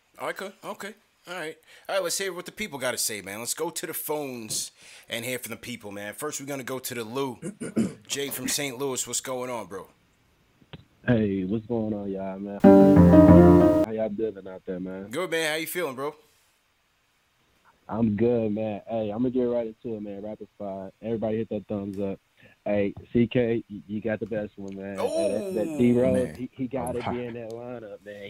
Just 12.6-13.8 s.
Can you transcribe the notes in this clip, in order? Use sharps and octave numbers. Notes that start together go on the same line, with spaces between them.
G3 D4
D3
F2
D3 D#4
F2
F4
D3
D#4